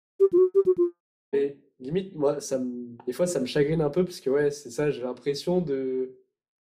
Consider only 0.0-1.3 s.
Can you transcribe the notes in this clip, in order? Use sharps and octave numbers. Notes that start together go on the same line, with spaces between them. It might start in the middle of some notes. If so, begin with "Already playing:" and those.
G4
F4
F#4
G4
F#4
F4